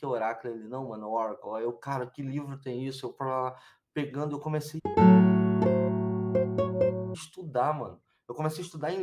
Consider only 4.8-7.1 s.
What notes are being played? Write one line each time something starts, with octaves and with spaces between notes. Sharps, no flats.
G#4
A2 F#3 A4
A4
C5
C5
C#5
C5